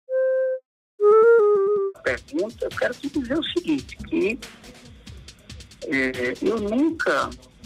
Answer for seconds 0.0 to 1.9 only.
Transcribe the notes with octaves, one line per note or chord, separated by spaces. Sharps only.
C5
G#4
A4
A#4
G#4
G4
G#4
G4